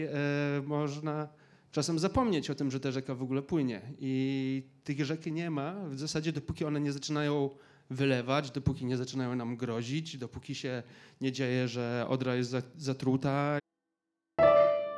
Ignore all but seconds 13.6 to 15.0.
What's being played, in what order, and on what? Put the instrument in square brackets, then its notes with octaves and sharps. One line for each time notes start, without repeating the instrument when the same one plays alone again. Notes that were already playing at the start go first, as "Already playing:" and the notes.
[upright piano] E5
D5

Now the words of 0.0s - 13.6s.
e, można czasem zapomnieć o tym, że ta rzeka w ogóle płynie. I tych rzeki nie ma w zasadzie, dopóki one nie zaczynają wylewać, dopóki nie zaczynają nam grozić, dopóki się nie dzieje, że Odra jest zatruta